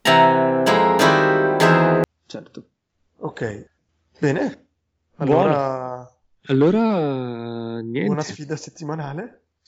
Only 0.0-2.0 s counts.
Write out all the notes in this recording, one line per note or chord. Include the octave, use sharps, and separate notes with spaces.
C3 E3 E5 F#5 A#5
F2 G#3 A#3 E4
D#3 G3 C4 E4 F#4 G4
E2 D#3 E3 G#4 C5 E5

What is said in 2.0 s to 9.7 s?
Certo. Ok, bene. Allora, Allora, niente. buona sfida settimanale,